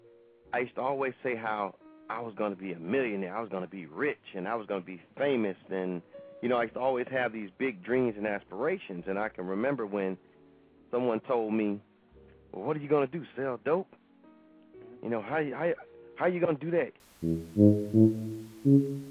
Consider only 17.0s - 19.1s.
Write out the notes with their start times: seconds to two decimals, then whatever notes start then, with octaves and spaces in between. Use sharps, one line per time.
17.22 E2
17.58 G#2
17.94 A2
18.65 C#3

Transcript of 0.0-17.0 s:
I used to always say how I was going to be a millionaire. I was going to be rich and I was going to be famous. And, you know, I used to always have these big dreams and aspirations. And I can remember when someone told me, well, what are you going to do, sell dope? You know, how, how, how you going to do that?